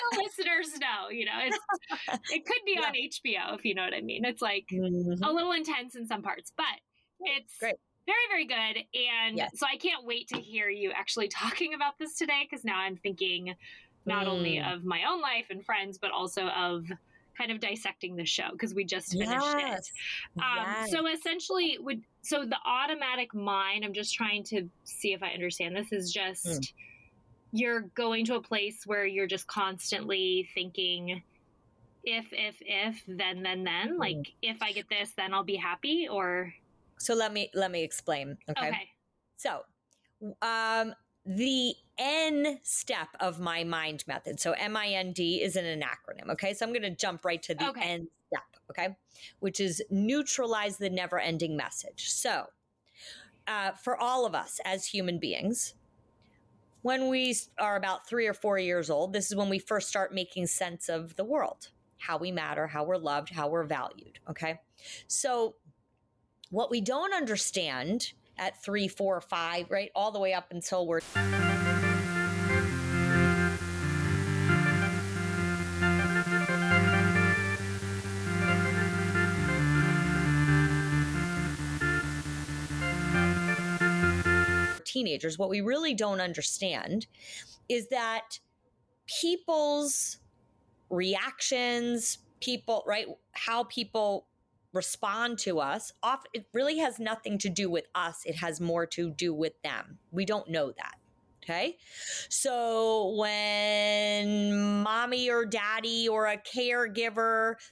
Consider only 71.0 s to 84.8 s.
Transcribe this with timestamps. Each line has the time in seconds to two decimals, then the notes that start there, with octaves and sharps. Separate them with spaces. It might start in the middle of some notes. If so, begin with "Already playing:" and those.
71.15 G2 F5 A5
71.32 D5 G5
71.39 F3 F5
71.49 D5 G5
71.60 G2
71.66 C5 F5
71.82 F3 A4 D5
72.04 F3
72.15 F4 A4
72.26 G2
72.49 F2 G4 C5
72.71 C3
72.93 F3
73.10 A4
73.15 F2 G4
73.38 F2
73.61 F2
73.82 D3
74.04 G2
74.27 D3
74.49 F3 F4
74.65 A4 D5
74.71 G2
74.81 D5 G5
74.93 G2
75.16 F3
75.38 F2
75.59 F2
75.81 F3 F5 A5
75.99 D5 G5
76.04 F3
76.09 G4
76.15 F4 A4
76.26 F3
76.31 F4 A4
76.41 D5
76.48 F3 G4 C5
76.62 G5
76.71 G2 C5 F5
76.87 F5
76.93 F3 D5 G5
77.15 G2 A4 D5
77.37 G2
77.59 G2
77.82 G2
78.04 G2
78.26 F3
78.42 D5
78.48 G2 C5 F5
78.65 G4 C5
78.70 F3
78.77 A4
78.81 G4
78.93 G2
78.98 G4
79.14 F3 F4 A4
79.37 D2
79.48 G4 C5
79.59 D3
79.75 F4
79.81 F3 G4
80.04 D2
80.15 G4
80.26 D3
80.48 D2 G4
80.70 D3
80.92 D2
81.15 F3
81.37 D2
81.59 D2
81.81 D2 F4 A4
82.03 D2
82.25 D2
82.48 D2
82.70 D2
82.81 C5 F5
82.92 F3
83.14 F2 D5 G5
83.37 F3
83.48 A4 D5
83.58 F3
83.80 F3 F4 A4
84.03 F2 F4
84.25 F2 F4 A4
84.48 F2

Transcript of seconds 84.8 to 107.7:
teenagers, what we really don't understand is that people's reactions, people, right, how people respond to us off it really has nothing to do with us. It has more to do with them. We don't know that Okay. So when mommy or daddy or a caregiver